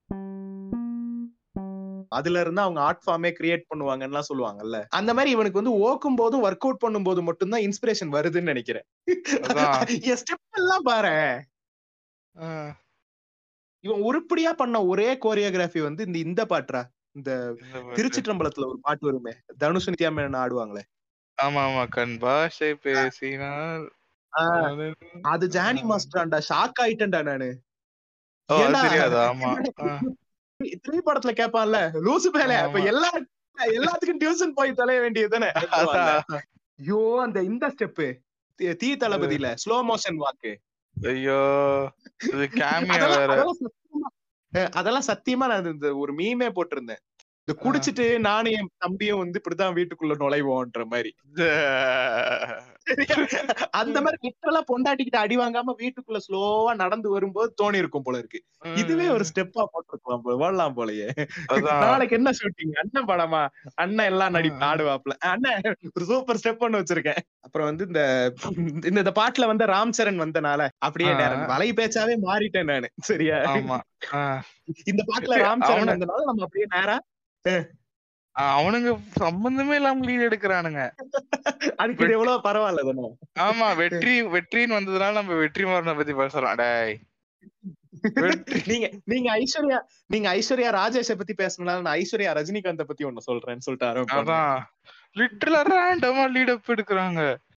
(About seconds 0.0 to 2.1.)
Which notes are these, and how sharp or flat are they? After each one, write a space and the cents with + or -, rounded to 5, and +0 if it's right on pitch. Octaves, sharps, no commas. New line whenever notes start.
G3 -20
A#3 +30
G3 -35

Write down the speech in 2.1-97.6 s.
அதுல இருந்து அவங்க ஆர்ட் ஃபார்மே கிரியேட் பண்ணுவாங்கன்னு சொல்லுவாங்கல்ல. அந்த மாதிரி இவனுக்கு வந்து ஓக்கும் போதும் ஒர்க் அவுட் பண்ணும்போது மட்டும்தான் இன்ஸ்பிரேஷன் வருதுன்னு நினைக்கிறேன். ஸ்டெப் எல்லாம் பாரு. இவன் உருப்படியா பண்ண ஒரே கோரியோகிராஃபி வந்து இந்த இந்த பாட்டுரா இந்த. திருச்சிற்றம்பலத்துல ஒரு பாட்டு வருமே. தனுஷ் நித்யா மேனன் ஆடுவாங்களே. ஆமா ஆமா. கண் பாஷை பேசினால் அது ஜானி மாஸ்டராண்டா ஷாக் ஆயிட்டேன்டா நானு. த்ரீ படத்துல கேட்பான்ல லூசு பேல இப்ப. எல்லா எல்லாத்துக்கும் டியூஷன் போய் தொலைய வேண்டியதுதானே. ஐயோ அந்த இந்த ஸ்டெப்பு தீ தளபதியில ஸ்லோ மோஷன் வாக்கு ஐயோ அதெல்லாம் சத்தியமா நான் இந்த ஒரு மீமே போட்டிருந்தேன். இந்த குடிச்சிட்டு நானும் என் தம்பியும் வந்து இப்படிதான் வீட்டுக்குள்ள நுழைவோன்ற மாதிரி. அந்த மாதிரி லிட்டரலா பொண்டாட்டிக்கிட்ட அடி வாங்காம வீட்டுக்குள்ள ஸ்லோவா நடந்து வரும்போது தோணி இருக்கும் போல இருக்கு. இதுவே ஒரு ஸ்டெப்பா போட்டிருக்கலாம் போல ஓடலாம் போலயே. நாளைக்கு என்ன ஷூட்டிங் அண்ணன் படமா? அண்ணன் எல்லாம் நடி ஆடுவாப்ல அண்ணன் ஒரு சூப்பர் ஸ்டெப் ஒண்ணு வச்சிருக்கேன். அப்புறம் வந்து இந்த இந்த பாட்டுல வந்து ராம் சரண் வந்தனால அப்படியே. நேரம் வலை பேச்சாவே மாறிட்டேன் நானு. சரியா. இந்த பாட்டுல ராம் சரண் வந்தனால நம்ம அப்படியே நேரா அவனுங்க சம்பந்தமே இல்லாம லீட் எடுக்கிறானுங்க. அதுக்கு இது எவ்வளவு பரவாயில்ல தானே ஆமா வெற்றி வெற்றின்னு வந்ததுனால நம்ம வெற்றி மாறனை பத்தி பேசுறோம். டேய். நீங்க நீங்க ஐஸ்வர்யா நீங்க ஐஸ்வர்யா ராஜேஷ பத்தி பேசணும்னால நான் ஐஸ்வர்யா ரஜினிகாந்த பத்தி ஒண்ணு சொல்றேன்னு சொல்லிட்டு. அதான். லிட்டரலா ரேண்டமா லீட் அப் எடுக்கிறாங்க.